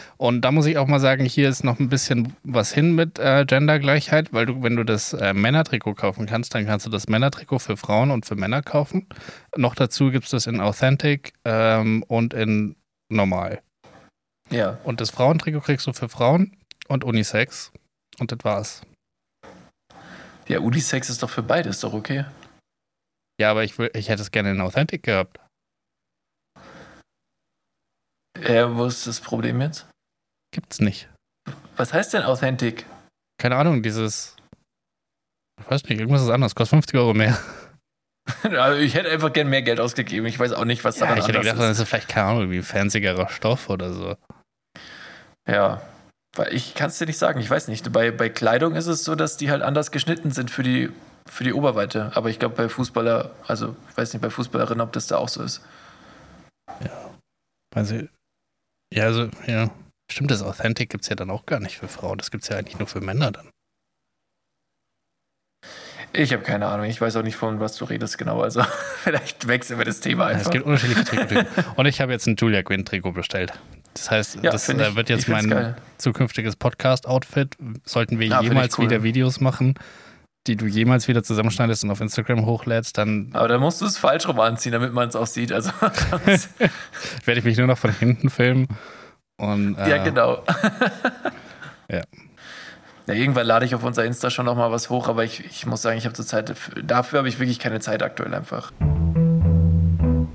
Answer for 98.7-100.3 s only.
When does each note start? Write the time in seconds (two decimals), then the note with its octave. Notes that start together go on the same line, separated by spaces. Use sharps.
98.81 F1 D2 D3
98.96 E2
99.15 E3
99.41 F2 E3
99.99 D#2 B3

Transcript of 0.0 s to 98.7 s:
Und da muss ich auch mal sagen, hier ist noch ein bisschen was hin mit äh, Gendergleichheit, weil du, wenn du das äh, Männertrikot kaufen kannst, dann kannst du das Männertrikot für Frauen und für Männer kaufen. Noch dazu gibt es das in Authentic ähm, und in Normal. Ja. Und das Frauentrikot kriegst du für Frauen und Unisex. Und das war's. Ja, Unisex ist doch für beide, ist doch okay. Ja, aber ich, ich hätte es gerne in Authentic gehabt. Ja, wo ist das Problem jetzt? Gibt's nicht. Was heißt denn Authentic? Keine Ahnung, dieses. Ich weiß nicht, irgendwas ist anders. Kostet 50 Euro mehr. Also ich hätte einfach gern mehr Geld ausgegeben. Ich weiß auch nicht, was Ja, daran ich hätte gedacht, dann ist es vielleicht, keine Ahnung, irgendwie fanzigerer Stoff oder so. Ja, ich kann es dir nicht sagen, ich weiß nicht. Bei, bei Kleidung ist es so, dass die halt anders geschnitten sind für die, für die Oberweite. Aber ich glaube bei Fußballer, also ich weiß nicht bei Fußballerinnen, ob das da auch so ist. Also, ja, also, ja. Stimmt, das Authentic gibt es ja dann auch gar nicht für Frauen. Das gibt es ja eigentlich nur für Männer dann. Ich habe keine Ahnung, ich weiß auch nicht, von was du redest genau. Also vielleicht wechseln wir das Thema Es einfach. gibt unterschiedliche Trikottypen. Und ich habe jetzt ein Julia Quinn-Trikot bestellt. Das heißt, Ja, das ich- wird jetzt mein geil. zukünftiges Podcast-Outfit. Sollten wir Ja, ich jemals cool. wieder Videos machen, die du jemals wieder zusammenschneidest und auf Instagram hochlädst, dann Aber dann musst du es falsch rum anziehen, damit man es auch sieht. Also, werde ich mich nur noch von hinten filmen. Und, äh, ja, genau. Ja. Ja, irgendwann lade ich auf unser Insta schon noch mal was hoch, aber ich, ich muss sagen, ich habe zur Zeit, dafür habe ich wirklich keine Zeit aktuell einfach.